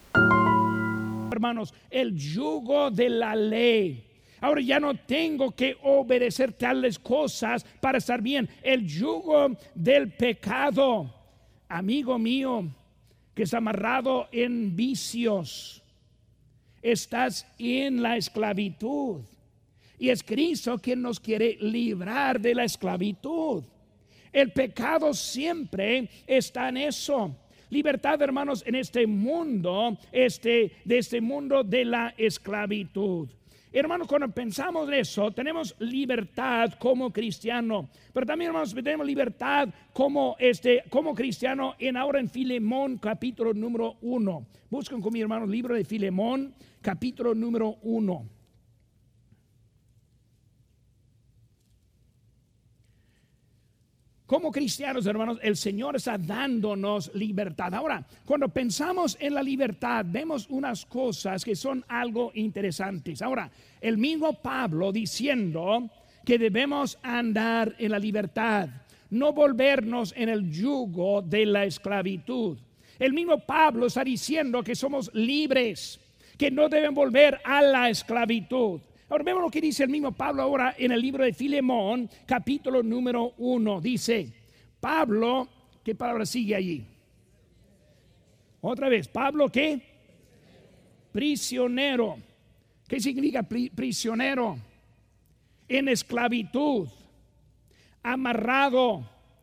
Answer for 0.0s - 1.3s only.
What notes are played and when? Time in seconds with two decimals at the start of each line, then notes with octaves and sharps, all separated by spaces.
0.15 A2 F#3 F6
0.31 C6
0.46 B5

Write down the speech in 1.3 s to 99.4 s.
hermanos? El yugo de la ley. Ahora ya no tengo que obedecer tales cosas para estar bien. El yugo del pecado, amigo mío, que es amarrado en vicios estás en la esclavitud. Y es Cristo quien nos quiere librar de la esclavitud. El pecado siempre está en eso. Libertad, hermanos, en este mundo, este, de este mundo de la esclavitud. Hermanos, cuando pensamos en eso, tenemos libertad como cristiano, pero también, hermanos, tenemos libertad como, este, como cristiano en ahora en Filemón, capítulo número uno. Buscan con mi hermano libro de Filemón, capítulo número uno. Como cristianos, hermanos, el Señor está dándonos libertad. Ahora, cuando pensamos en la libertad, vemos unas cosas que son algo interesantes. Ahora, el mismo Pablo diciendo que debemos andar en la libertad, no volvernos en el yugo de la esclavitud. El mismo Pablo está diciendo que somos libres, que no deben volver a la esclavitud. Ahora vemos lo que dice el mismo Pablo ahora en el libro de Filemón, capítulo número uno. Dice, Pablo, ¿qué palabra sigue allí? Otra vez, Pablo, ¿qué? Prisionero. ¿Qué significa prisionero? En esclavitud, amarrado,